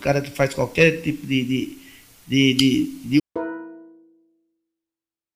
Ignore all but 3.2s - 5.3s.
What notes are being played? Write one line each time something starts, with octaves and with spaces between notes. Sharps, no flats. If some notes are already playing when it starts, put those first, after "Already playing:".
E4 A#4 B4